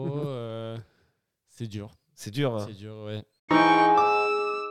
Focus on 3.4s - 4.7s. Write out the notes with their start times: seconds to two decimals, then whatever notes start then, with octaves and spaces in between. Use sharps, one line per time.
3.51 G#2 E3 D#4 G5 C#6
3.97 D6 E6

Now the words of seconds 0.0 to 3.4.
euh, c'est dur. C'est dur, hein. C'est dur, ouais.